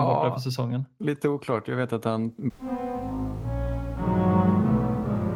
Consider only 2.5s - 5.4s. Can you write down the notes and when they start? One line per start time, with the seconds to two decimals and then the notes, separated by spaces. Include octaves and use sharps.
2.63 B3 C4
2.99 G#1
3.41 A#1 C#4
3.99 G2 A#2 D#3 F3 F#3 G#3
4.61 B1 G#2 C#3 E3 A3 B3
5.03 G2 A#2 C#3 F3 G3 G#3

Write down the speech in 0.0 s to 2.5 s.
Ja. borta för säsongen. Lite oklart. Jag vet att han